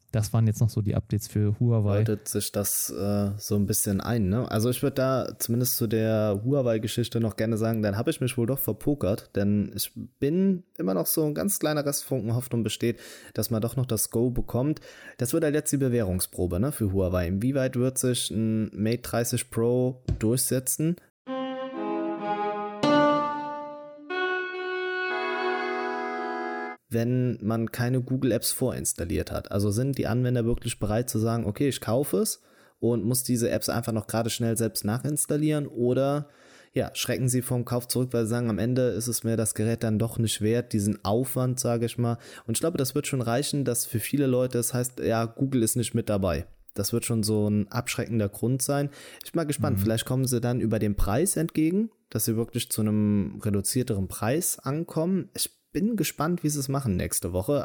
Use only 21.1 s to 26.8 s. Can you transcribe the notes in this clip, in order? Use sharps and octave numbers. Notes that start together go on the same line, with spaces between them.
C4
G#3 E4
G#3 G#4
D4
F#4
F#4
B3 E4 G#4
F4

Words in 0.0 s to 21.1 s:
Das waren jetzt noch so die Updates für Huawei. Deutet sich das äh, so ein bisschen ein, ne? Also ich würde da zumindest zu der Huawei-Geschichte noch gerne sagen, dann habe ich mich wohl doch verpokert, denn ich bin immer noch so ein ganz kleiner Restfunken Hoffnung besteht, dass man doch noch das Go bekommt. Das wird halt jetzt die Bewährungsprobe, ne, für Huawei. Inwieweit wird sich ein Mate 30 Pro durchsetzen?